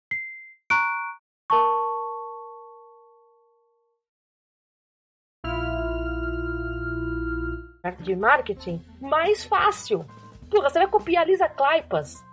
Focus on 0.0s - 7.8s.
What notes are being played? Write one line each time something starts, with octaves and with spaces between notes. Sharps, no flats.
C7
A#5 C#6 F#6 D7
A#4 A5 C#6
A#1 E4 F4 F6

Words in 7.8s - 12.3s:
de marketing, mais fácil. Porra, você vai copiar a Lisa Kleypas.